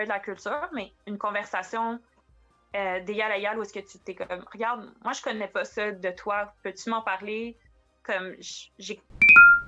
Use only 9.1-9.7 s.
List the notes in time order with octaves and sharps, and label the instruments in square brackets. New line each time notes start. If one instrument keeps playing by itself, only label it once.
[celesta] D7
D#7
F6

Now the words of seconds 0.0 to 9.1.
être la culture, mais une conversation euh, d'égal à égal où est-ce que tu t'es comme, regarde, moi je connais pas ça de toi, peux-tu m'en parler? Comme, j'ai